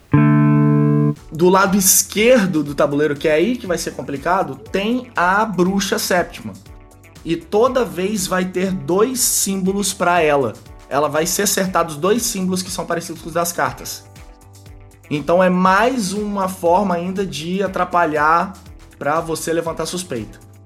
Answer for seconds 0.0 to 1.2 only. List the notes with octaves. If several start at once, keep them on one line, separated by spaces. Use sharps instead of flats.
D3 A3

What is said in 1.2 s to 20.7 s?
do lado esquerdo do tabuleiro, que é aí que vai ser complicado, tem a bruxa séptima. E toda vez vai ter dois símbolos para ela. Ela vai ser acertados dois símbolos que são parecidos com os das cartas. Então é mais uma forma ainda de atrapalhar para você levantar suspeita.